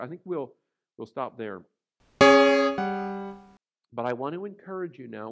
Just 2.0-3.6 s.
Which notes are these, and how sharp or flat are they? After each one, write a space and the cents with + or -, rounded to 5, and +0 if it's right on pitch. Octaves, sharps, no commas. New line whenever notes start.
C#4 -30 G#4 -10 C#5 +20
G3 +5 F#5 +0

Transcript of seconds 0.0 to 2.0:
I think we'll we'll stop there,